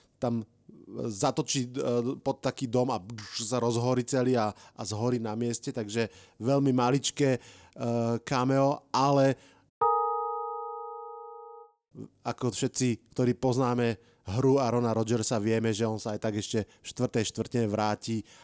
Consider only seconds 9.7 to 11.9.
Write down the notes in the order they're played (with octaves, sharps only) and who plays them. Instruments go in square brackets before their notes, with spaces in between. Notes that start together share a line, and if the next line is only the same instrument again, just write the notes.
[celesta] A4 A#4 G#5 A#5 D#6